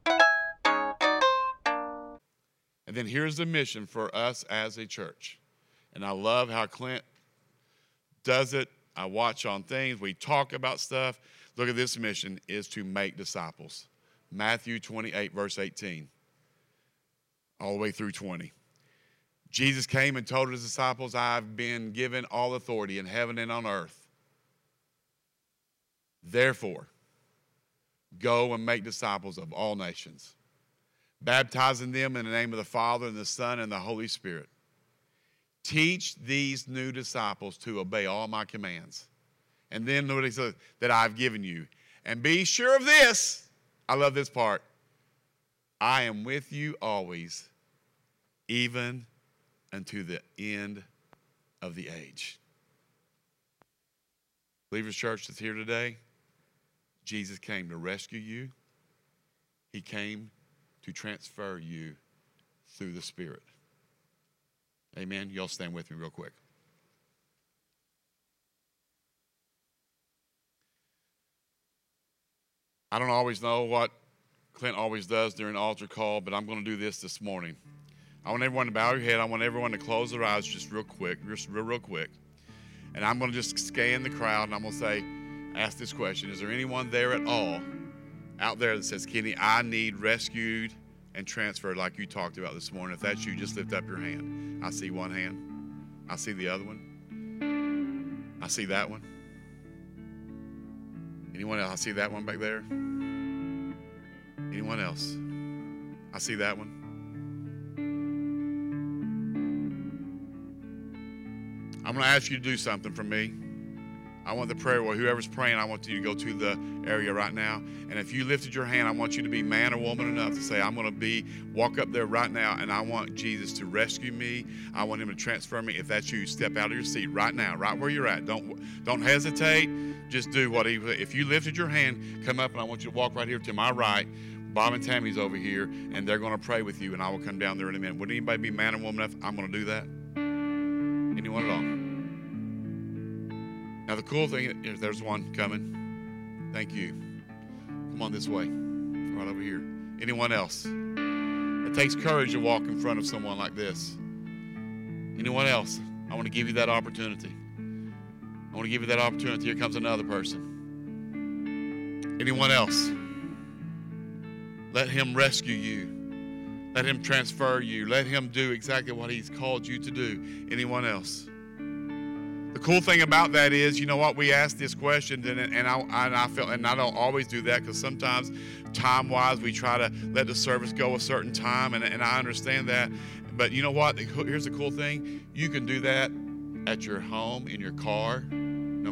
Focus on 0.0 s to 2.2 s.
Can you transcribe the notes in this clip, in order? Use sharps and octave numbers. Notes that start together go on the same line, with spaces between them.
E4 F#5
E5 G#5
G#3 C#4 D#4 C#5
F#3 D#4 D5
C5
A#3 D4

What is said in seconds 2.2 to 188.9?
And then here's the mission for us as a church. And I love how Clint does it. I watch on things. We talk about stuff. Look at this mission is to make disciples. Matthew 28, verse 18, all the way through 20. Jesus came and told his disciples, I've been given all authority in heaven and on earth. Therefore, Go and make disciples of all nations, baptizing them in the name of the Father and the Son and the Holy Spirit. Teach these new disciples to obey all my commands. And then what he says that I've given you. And be sure of this. I love this part. I am with you always, even unto the end of the age. Believers Church that's here today, Jesus came to rescue you, He came to transfer you through the Spirit. Amen. Y'all stand with me real quick. I don't always know what Clint always does during altar call, but I'm going to do this this morning. I want everyone to bow your head. I want everyone to close their eyes just real quick, just real, real quick. And I'm going to just scan the crowd and I'm going to say, ask this question Is there anyone there at all out there that says, Kenny, I need rescued and transferred like you talked about this morning? If that's you, just lift up your hand. I see one hand. I see the other one. I see that one. Anyone else? I see that one back there. Anyone else? I see that one. I'm going to ask you to do something for me. I want the prayer where whoever's praying, I want you to go to the area right now. And if you lifted your hand, I want you to be man or woman enough to say, I'm going to be, walk up there right now, and I want Jesus to rescue me. I want him to transfer me. If that's you, step out of your seat right now, right where you're at. Don't, don't hesitate. Just do what he, if you lifted your hand, come up and I want you to walk right here to my right. Bob and Tammy's over here, and they're going to pray with you, and I will come down there in a minute. Would anybody be man or woman enough? I'm going to do that. Anyone at all? Now, the cool thing is there's one coming. Thank you. Come on this way, right over here. Anyone else? It takes courage to walk in front of someone like this. Anyone else? I want to give you that opportunity. I want to give you that opportunity. Here comes another person. Anyone else? Let him rescue you. Let him transfer you. Let him do exactly what he's called you to do. Anyone else? The cool thing about that is, you know what? We asked this question, and, and I, and I felt, and I don't always do that because sometimes, time-wise, we try to let the service go a certain time, and, and I understand that. But you know what? Here's the cool thing: you can do that at your home, in your car, no